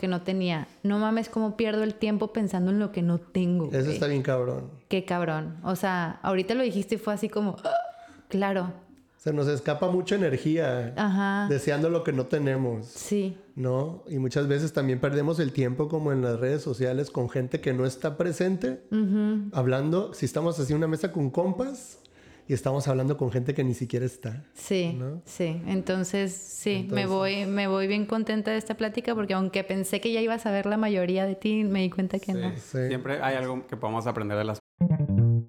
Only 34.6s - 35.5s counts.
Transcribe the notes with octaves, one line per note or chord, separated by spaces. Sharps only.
F3
D#3
D3
G2
A#2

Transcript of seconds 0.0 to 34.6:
que no tenía. No mames, cómo pierdo el tiempo pensando en lo que no tengo. Eso güey. está bien cabrón. Qué cabrón. O sea, ahorita lo dijiste y fue así como, ¡ah! claro, Se nos escapa mucha energía Ajá. deseando lo que no tenemos. sí, ¿No? Y muchas veces también perdemos el tiempo como en las redes sociales con gente que no está presente. Hablando, si estamos así en una mesa con compas y estamos hablando con gente que ni siquiera está. sí, ¿No? sí. Entonces, sí, me voy, me voy bien contenta de esta plática porque aunque pensé que ya ibas a ver la mayoría de ti, me di cuenta que no. Sí. Siempre hay algo que podamos aprender de las